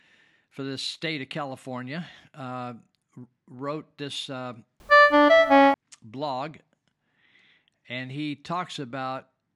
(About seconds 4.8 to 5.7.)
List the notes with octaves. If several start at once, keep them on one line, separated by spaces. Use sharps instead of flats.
D5
D4
E5
C#4